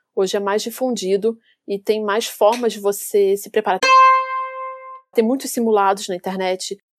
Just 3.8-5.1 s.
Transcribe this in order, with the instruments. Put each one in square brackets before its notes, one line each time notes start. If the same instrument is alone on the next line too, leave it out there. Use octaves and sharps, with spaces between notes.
[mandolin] C5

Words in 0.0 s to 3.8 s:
Hoje é mais difundido e tem mais formas de você se preparar.